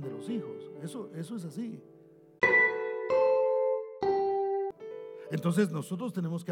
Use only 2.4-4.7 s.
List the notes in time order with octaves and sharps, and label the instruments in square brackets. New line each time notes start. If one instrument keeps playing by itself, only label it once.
[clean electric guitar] F#4 A4 B4 [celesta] B6
[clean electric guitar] A4 C5
G4